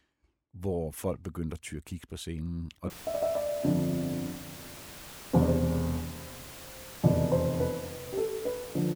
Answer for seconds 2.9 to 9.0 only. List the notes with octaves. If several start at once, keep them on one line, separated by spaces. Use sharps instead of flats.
E5
D5
E5
D5
G1 F2 D3 F3
E1 E2 C3 C5
D5
C5
F1 E2 B2 D5
C5
B4
G4
A4
B4
D3 F3